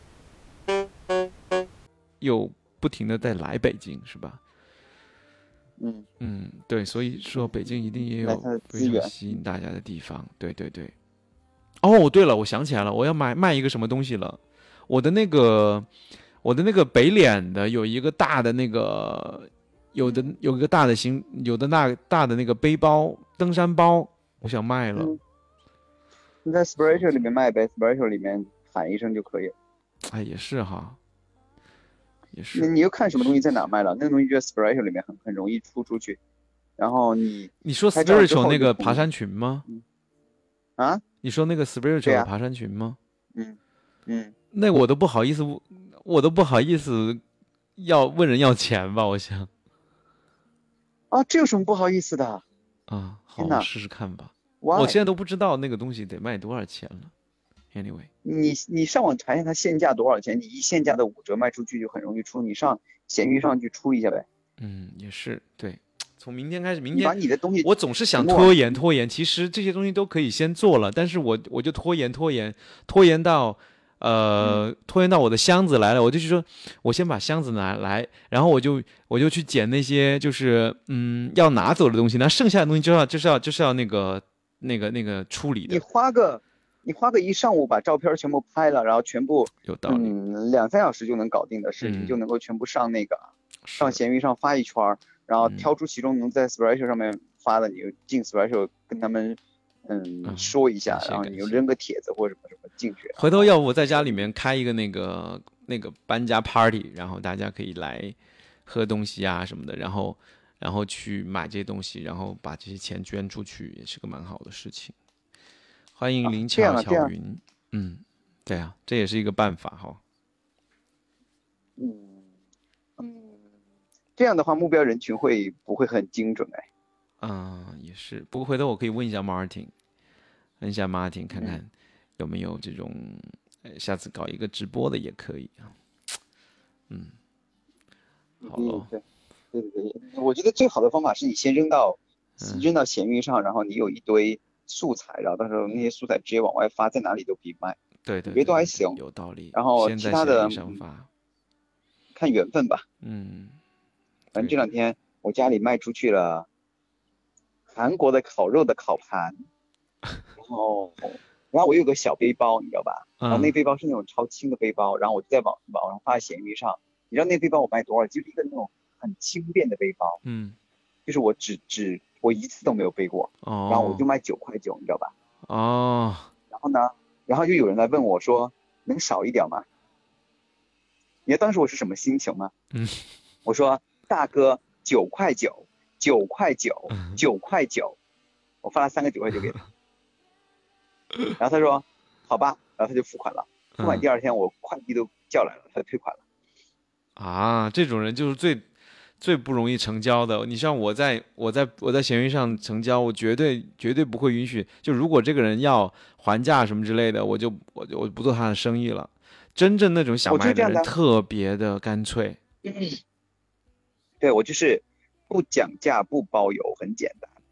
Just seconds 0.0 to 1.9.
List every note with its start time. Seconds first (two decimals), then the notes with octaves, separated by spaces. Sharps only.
0.68 G3
1.09 F#3
1.51 F#3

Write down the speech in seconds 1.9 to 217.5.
又不停的在来北京，是吧？嗯，嗯，对，所以说北京一定也有非常吸引大家的地方。对对对。哦，对了，我想起来了，我要买卖一个什么东西了。我的那个，我的那个北脸的有一个大的那个，有的有一个大的行，有的那大的那个背包，登山包，我想卖了。嗯 你在 Spiritual 里面卖呗，Spiritual 里面喊一声就可以了。哎，也是哈，也是。你又看什么东西在哪卖了？那个东西就在 Spiritual 里面很很容易出出去。然后你你说 spiritual 那个爬山群吗？啊，你说那个 spiritual 爬山群吗？嗯嗯，那我都不好意思，我都不好意思要问人要钱吧？我想啊，这有什么不好意思的？啊，好，我试试看吧。哇，我现在都不知道那个东西得卖多少钱了。Anyway，你你上网查一下它现价多少钱，你一现价的五折卖出去就很容易出，你上闲鱼上去出一下呗。嗯，也是对。从明天开始，明你把天你的东西我总是想拖延拖延，其实这些东西都可以先做了，但是我我就拖延拖延拖延到。呃，拖延到我的箱子来了，我就去说，我先把箱子拿来，然后我就我就去捡那些就是嗯要拿走的东西，那剩下的东西就要就是要就是要那个那个那个处理的。你，花个你花个一上午把照片全部拍了，然后全部有道理，嗯两三小时就能搞定的视嗯，就能够全部上那个上闲鱼上发一圈，然后嗯。挑出其中能在 Spreadshirt 上面发的，你就进 Spreadshirt 跟他们 嗯嗯说一下然后你就扔个帖子或者什么什么进去。回头要不我在家里面开一个那个那个搬家 party，然后大家可以来 喝东西啊什么的，然后然后去买这些东西，然后把这些钱捐出去，也是个蛮好的事情。欢迎啊林巧巧云，嗯，对啊，这也是一个办法哈。嗯嗯，这样的话目标人群会不会很精准哎？嗯，也是。不过回头我可以问一下 Martin，问一下 Martin，看看 有没有这种哎，下次搞一个直播的也可以啊。嗯，好喽。对对对对，我觉得最好的方法是你先扔到扔到闲鱼上，然后你有一堆素材，然后到时候那些素材直接往外发，在哪里都可以卖。对对，别都还行，有道理。然后其他的看缘分吧。嗯，反正这两天我家里卖出去了韩国的烤肉的烤盘，然后然后我有个小背包，你知道吧？然后那背包是那种超轻的背包，然后我就在网网上发闲鱼上，你知道那背包我卖多少？就是一个那种很轻便的背包，嗯，就是我只只我一次都没有背过，哦，然后我就卖九块九，你知道吧？哦，然后呢？然后就有人来问我说：“能少一点吗？”你知道当时我是什么心情吗？嗯，我说：“大哥，九块九，九块九，九块九。”我发了三个九块九给他，然后他说：“好吧。”然后他就付款了。付款第二天，我快递都叫来了，他退款了。啊，这种人就是最。最不容易成交的，你像我在我在我在闲鱼上成交，我绝对绝对不会允许。就如果这个人要还价什么之类的，我就我就我不做他的生意了。真正那种想买的人特别的干脆。对我就是不讲价不包邮，很简单。